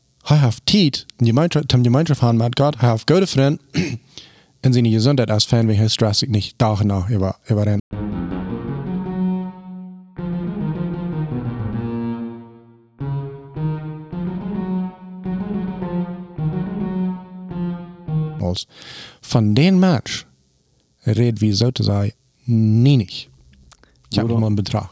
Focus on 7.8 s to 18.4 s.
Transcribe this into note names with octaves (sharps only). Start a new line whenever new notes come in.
G#2
F2
F#2
A#2
C#3
F#3
F#3
F3
F3
G#3
D#3
F3
F3
D#3
B2
A#2
G#2
A#2
C#3
D#3
F3
F#3
G#3
F#3
F#3
G#3
F#3
F#3
F3
D#3
F#3
G#3
F#3
F3
D#3